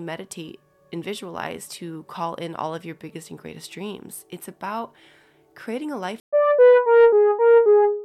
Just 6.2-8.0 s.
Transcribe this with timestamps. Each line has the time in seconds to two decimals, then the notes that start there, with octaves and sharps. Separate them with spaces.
6.32 D5
6.58 B4
6.86 A#4
7.12 G#4
7.39 A#4
7.66 G#4